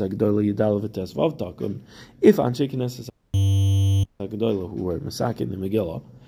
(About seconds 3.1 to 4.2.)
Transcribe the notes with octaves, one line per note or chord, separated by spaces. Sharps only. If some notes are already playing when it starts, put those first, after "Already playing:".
G2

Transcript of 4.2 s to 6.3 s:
Agadola, who were Masakin the Megillah,